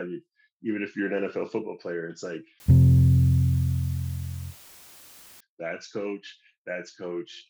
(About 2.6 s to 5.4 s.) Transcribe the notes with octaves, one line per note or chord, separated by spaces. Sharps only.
F2 C3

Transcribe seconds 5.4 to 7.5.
that's coach, that's coach.